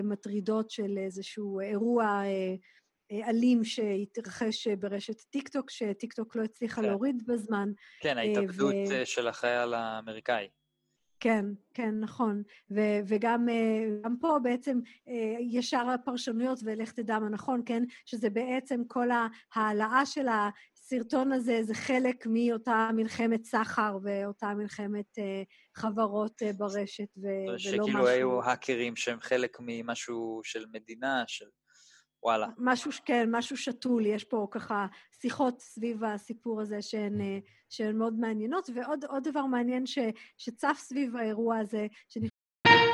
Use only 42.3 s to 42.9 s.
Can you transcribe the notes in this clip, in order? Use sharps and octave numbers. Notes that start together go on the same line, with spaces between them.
A#4